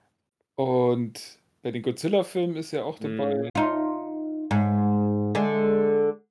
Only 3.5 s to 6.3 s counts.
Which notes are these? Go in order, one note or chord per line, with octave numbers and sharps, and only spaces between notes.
D#4 F4
G#2
D3 G#3